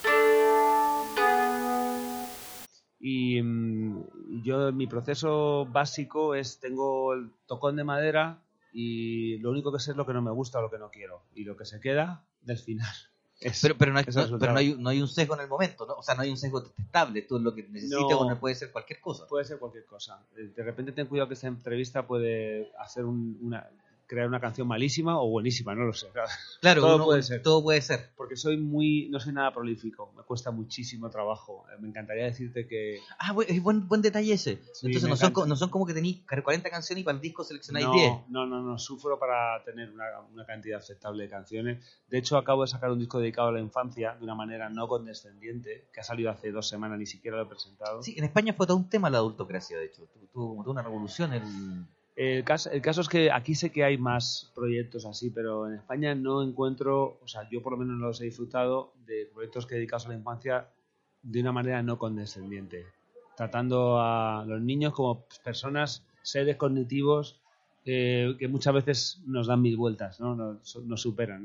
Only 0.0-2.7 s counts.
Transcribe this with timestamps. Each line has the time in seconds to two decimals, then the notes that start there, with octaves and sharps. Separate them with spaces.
0.04 A3 D4
1.17 B3 G#4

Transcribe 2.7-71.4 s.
Y mm, yo, mi proceso básico es, tengo el tocón de madera y lo único que sé es lo que no me gusta o lo que no quiero. Y lo que se queda del final. Es- Pero, pero, no, hay, no- pero no, resultado. hay, no hay un sesgo en el momento, ¿no? O sea, no hay un sesgo detectable. Es lo que necesitas No. o no puede ser cualquier cosa. Puede ser cualquier cosa. Eh, De repente ten cuidado que esta entrevista puede hacer un- una crear una canción malísima o buenísima, no lo sé. claro. Todo puede ser. todo puede ser. Porque soy muy, no soy nada prolífico, me cuesta muchísimo trabajo. Eh, Me encantaría decirte que Ah, buen, buen detalle ese. Sí, Entonces no son, no son como que tenéis 40 canciones y para el disco seleccionáis no, 10. no, no, no, sufro para tener una, una cantidad aceptable de canciones. De hecho, acabo de sacar un disco dedicado a la infancia de una manera no condescendiente, que ha salido hace dos semanas, ni siquiera lo he presentado. Sí, en España fue todo un tema la adultocracia, de hecho. Tu- Tuvo como toda una revolución el... El caso, el caso es que aquí sé que hay más proyectos así, pero en España no encuentro, o sea, yo por lo menos no los he disfrutado de proyectos que dedicados a la infancia de una manera no condescendiente, tratando a los niños como personas, seres cognitivos eh, que muchas veces nos dan mil vueltas, ¿no? nos, nos superan.